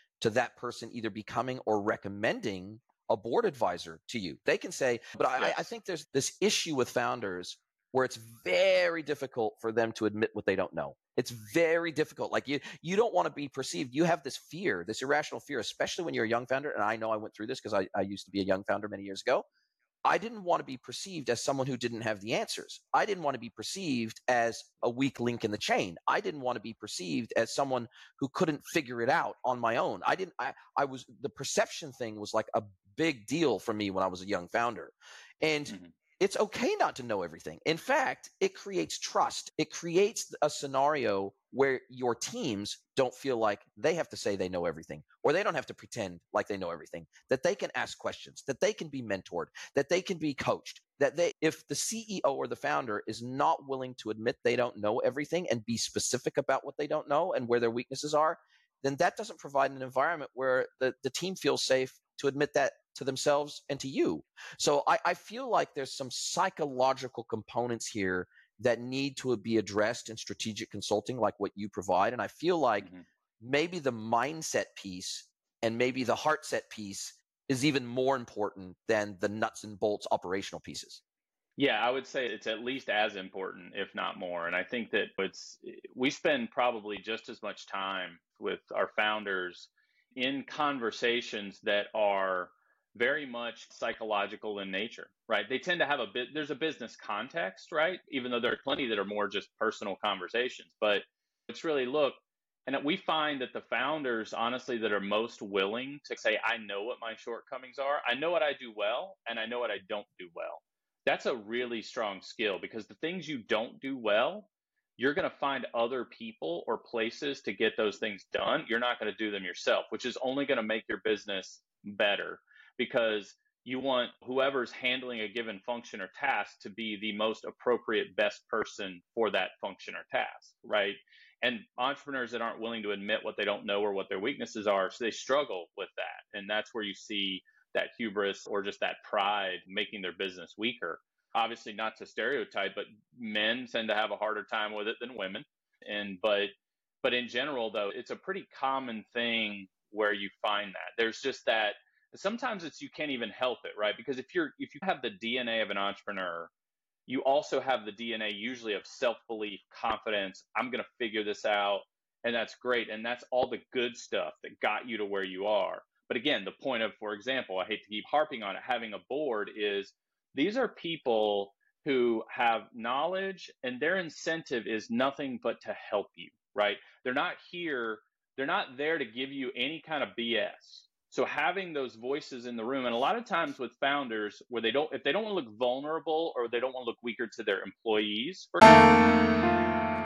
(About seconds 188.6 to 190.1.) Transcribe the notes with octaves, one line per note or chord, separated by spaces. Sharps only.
F2 D#3 A3 A#3 A4
F4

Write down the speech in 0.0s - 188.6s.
to that person either becoming or recommending a board advisor to you. They can say, but I, yes. I think there's this issue with founders where it's very difficult for them to admit what they don't know. It's very difficult. Like you, you don't want to be perceived. You have this fear, this irrational fear, especially when you're a young founder. And I know I went through this because I, I used to be a young founder many years ago. I didn't want to be perceived as someone who didn't have the answers. I didn't want to be perceived as a weak link in the chain. I didn't want to be perceived as someone who couldn't figure it out on my own. I didn't I I was the perception thing was like a big deal for me when I was a young founder. And mm-hmm it's okay not to know everything. In fact, it creates trust. It creates a scenario where your teams don't feel like they have to say they know everything or they don't have to pretend like they know everything, that they can ask questions, that they can be mentored, that they can be coached, that they if the CEO or the founder is not willing to admit they don't know everything and be specific about what they don't know and where their weaknesses are, then that doesn't provide an environment where the, the team feels safe to admit that to themselves and to you. So I, I feel like there's some psychological components here that need to be addressed in strategic consulting, like what you provide. And I feel like mm-hmm. maybe the mindset piece and maybe the heart set piece is even more important than the nuts and bolts operational pieces. Yeah, I would say it's at least as important, if not more. And I think that it's we spend probably just as much time with our founders in conversations that are very much psychological in nature, right? They tend to have a bit, there's a business context, right? Even though there are plenty that are more just personal conversations. But it's really, look, and we find that the founders, honestly, that are most willing to say, I know what my shortcomings are, I know what I do well, and I know what I don't do well. That's a really strong skill because the things you don't do well, you're going to find other people or places to get those things done. You're not going to do them yourself, which is only going to make your business better because you want whoever's handling a given function or task to be the most appropriate best person for that function or task, right? And entrepreneurs that aren't willing to admit what they don't know or what their weaknesses are, so they struggle with that. And that's where you see that hubris or just that pride making their business weaker. Obviously, not to stereotype, but men tend to have a harder time with it than women. And but but in general, though, it's a pretty common thing where you find that there's just that sometimes it's you can't even help it right? Because if you're if you have the dna of an entrepreneur you also have the dna usually of self-belief confidence i'm going to figure this out and that's great and that's all the good stuff that got you to where you are. But again the point of for example i hate to keep harping on it having a board is these are people who have knowledge and their incentive is nothing but to help you right? They're not here they're not there to give you any kind of bs so having those voices in the room, and a lot of times with founders where they don't, if they don't want to look vulnerable or they don't want to look weaker to their employees, for